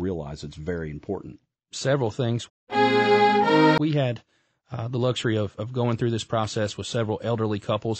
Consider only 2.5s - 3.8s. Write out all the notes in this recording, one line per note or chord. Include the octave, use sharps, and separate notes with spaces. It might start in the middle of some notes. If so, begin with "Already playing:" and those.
A#2 G#3 C4 G#4
D#3 C4 D#4 A#4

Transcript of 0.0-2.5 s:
realize it's very important? Several things.